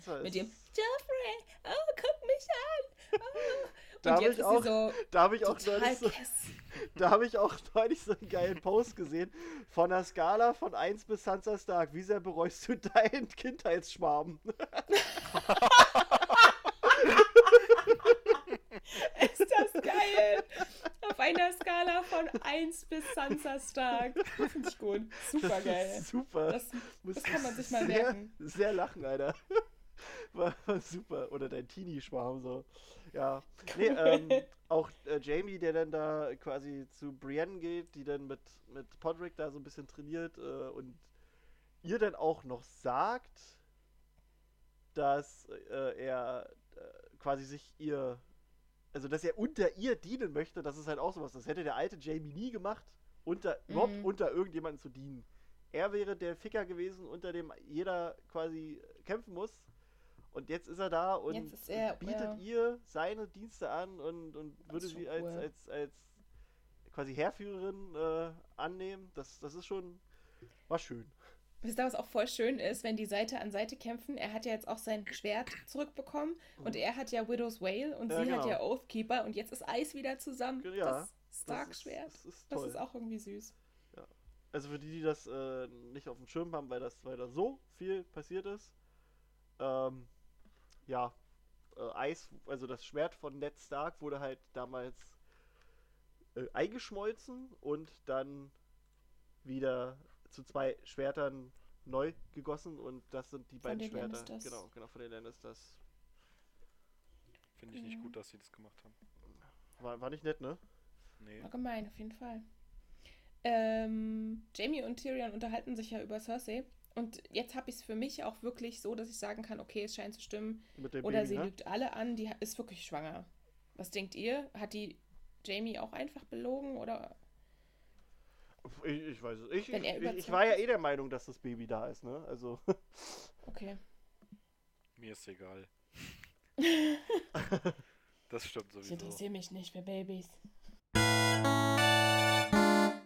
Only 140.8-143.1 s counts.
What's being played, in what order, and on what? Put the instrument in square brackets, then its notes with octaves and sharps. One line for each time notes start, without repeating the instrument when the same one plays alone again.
[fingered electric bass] A2 [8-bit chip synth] B4 F5 G#6
[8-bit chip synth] C#4
D5 F#5 A5
[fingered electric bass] G#3 [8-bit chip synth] D4 F4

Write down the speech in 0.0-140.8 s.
Sansa Mit dem Joffrey, oh, guck mich an. Oh. Da Und hab jetzt ich ist auch so Da habe ich auch total neulich so, da habe ich auch neulich so einen geilen Post gesehen von der Skala von 1 bis Sansa Stark. Wie sehr bereust du deinen Kindheitsschwarm? Ist das geil? Auf einer Skala von 1 bis Sansa Stark. Finde ich gut. Super geil. Super. Das, das kann man sich mal sehr, merken. Sehr lachen, Alter. War, war super. Oder dein Teenie-Schwarm so. Ja. Nee, ähm, auch äh, Jamie, der dann da quasi zu Brienne geht, die dann mit, mit Podrick da so ein bisschen trainiert äh, und ihr dann auch noch sagt, dass äh, er äh, quasi sich ihr, also dass er unter ihr dienen möchte, das ist halt auch sowas. Das hätte der alte Jamie nie gemacht, unter, überhaupt Mhm. unter irgendjemanden zu dienen. Er wäre der Ficker gewesen, unter dem jeder quasi kämpfen muss. Und jetzt ist er da und er- bietet ja. ihr seine Dienste an und, und würde sie als, cool. als, als quasi Heerführerin äh, annehmen. Das, das ist schon, war schön. Wisst ihr, was auch voll schön ist, wenn die Seite an Seite kämpfen? Er hat ja jetzt auch sein Schwert zurückbekommen und er hat ja Widow's Whale und Ja, sie hat genau. ja Oathkeeper und jetzt ist Eis wieder zusammen. Ja, das Stark-Schwert. Das ist, Das toll. ist auch irgendwie süß. Also für die, die das äh, nicht auf dem Schirm haben, weil das, weil da so viel passiert ist. Ähm, ja, äh, Eis, also das Schwert von Ned Stark wurde halt damals äh, eingeschmolzen und dann wieder zu zwei Schwertern neu gegossen und das sind die Von beiden den Schwerter. Lannisters. Genau, genau von den Lannisters. Finde ich nicht gut, dass sie das gemacht haben. War, war nicht nett, ne? Nee. War gemein, auf jeden Fall. ähm, Jamie und Tyrion unterhalten sich ja über Cersei. Und jetzt habe ich es für mich auch wirklich so, dass ich sagen kann, okay, es scheint zu stimmen. Mit dem Oder Baby, sie ne? lügt alle an, die ist wirklich schwanger. Was denkt ihr? Hat die Jamie auch einfach belogen oder Ich, ich weiß es. Ich, Wenn ich, er ich, ich war ja eh der Meinung, dass das Baby da ist, ne? Also, okay. Mir ist egal. das stimmt Ich sowieso. interessiere mich nicht für Babys.